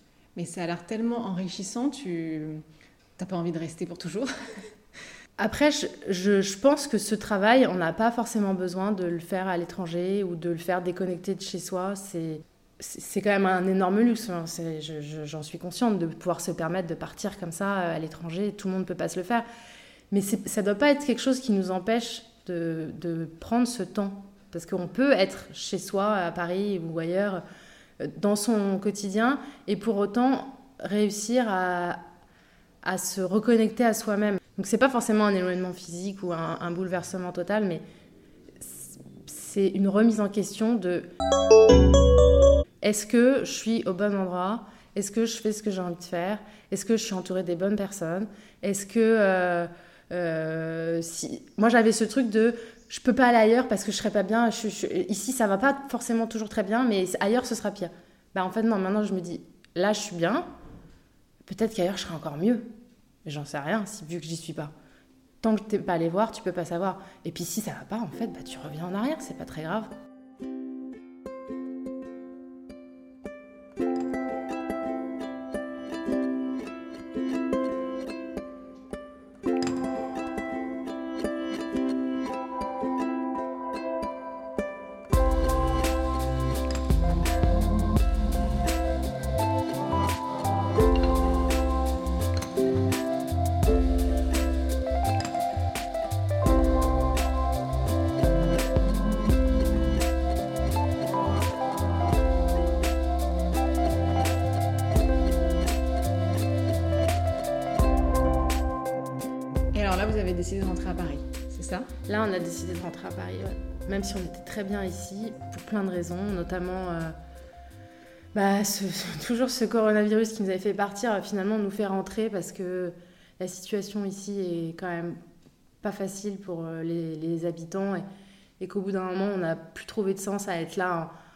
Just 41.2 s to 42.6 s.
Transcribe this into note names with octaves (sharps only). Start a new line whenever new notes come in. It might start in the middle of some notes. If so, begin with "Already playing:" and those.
Already playing: D2 F#3 C#4 E5 F#5 G5
C#5
A4
C#2 B2 F#3 C#4 B4
C#5
D5
C#5